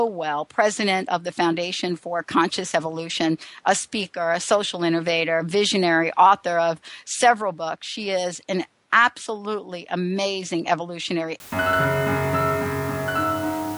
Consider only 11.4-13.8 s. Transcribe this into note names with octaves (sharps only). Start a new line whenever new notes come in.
F#2
F#6
E6
F#6
C#3
F#2
C#3 E6
F#2
F#2
F#6
G#2 E6
G#2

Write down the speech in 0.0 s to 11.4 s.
well, president of the Foundation for Conscious Evolution, a speaker, a social innovator, visionary, author of several books. She is an absolutely amazing evolutionary